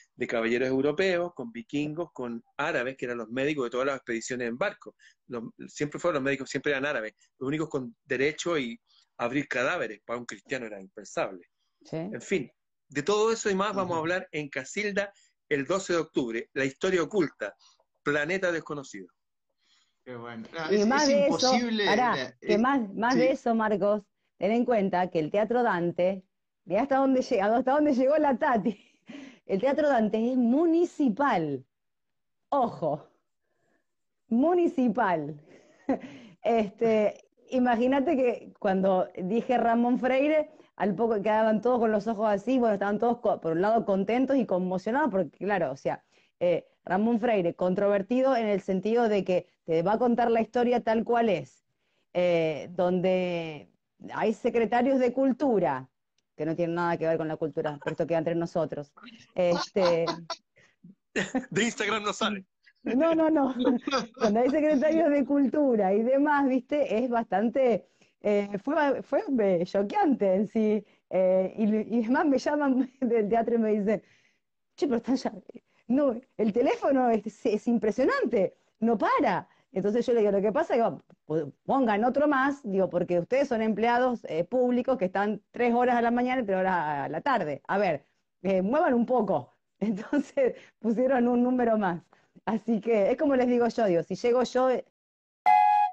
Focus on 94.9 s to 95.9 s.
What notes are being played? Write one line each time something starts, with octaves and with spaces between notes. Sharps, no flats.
F#5 G#5